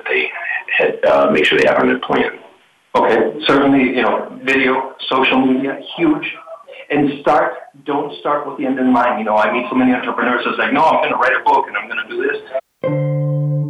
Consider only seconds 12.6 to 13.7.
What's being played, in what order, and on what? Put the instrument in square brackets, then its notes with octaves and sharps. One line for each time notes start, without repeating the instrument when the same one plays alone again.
[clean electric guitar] D3 C5